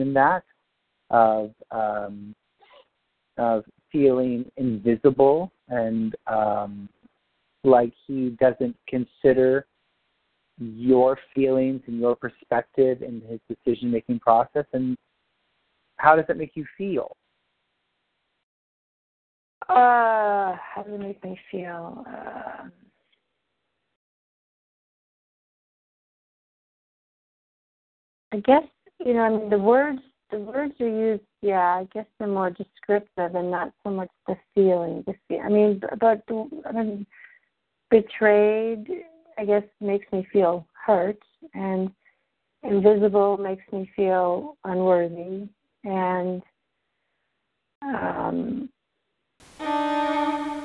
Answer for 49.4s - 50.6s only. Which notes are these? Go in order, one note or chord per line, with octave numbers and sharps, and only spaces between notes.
D4 D#4